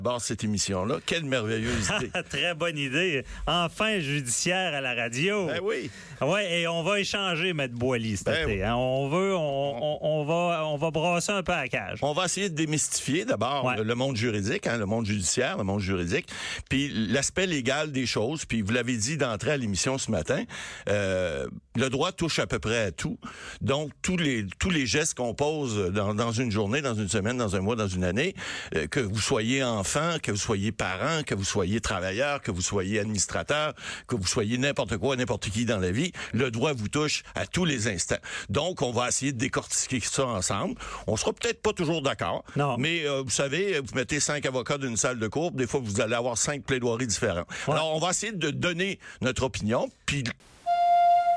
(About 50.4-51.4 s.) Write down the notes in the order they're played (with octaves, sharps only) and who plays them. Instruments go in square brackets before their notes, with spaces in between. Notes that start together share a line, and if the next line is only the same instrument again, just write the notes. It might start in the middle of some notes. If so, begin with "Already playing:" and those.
[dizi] F5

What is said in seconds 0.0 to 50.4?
barre cette émission-là. Quelle merveilleuse idée. Très bonne idée. Enfin, judiciaire à la radio. Ben oui. Ouais, et on va échanger, Maître Boilly, cet Ben été. oui. hein. On veut, on, on- on va, on va brasser un peu à la cage. On va essayer de démystifier d'abord Ouais. le, le monde juridique, hein, le monde judiciaire, le monde juridique, puis l'aspect légal des choses. Puis vous l'avez dit d'entrée à l'émission ce matin, euh, le droit touche à peu près à tout. Donc tous les tous les gestes qu'on pose dans, dans une journée, dans une semaine, dans un mois, dans une année, euh, que vous soyez enfant, que vous soyez parent, que vous soyez travailleur, que vous soyez administrateur, que vous soyez n'importe quoi, n'importe qui dans la vie, le droit vous touche à tous les instants. Donc on va essayer de décortiquer ça ensemble. On sera peut-être pas toujours d'accord, Non. mais euh, vous savez, vous mettez cinq avocats d'une salle de cours, des fois vous allez avoir cinq plaidoiries différents. Ouais. Alors on va essayer de donner notre opinion, puis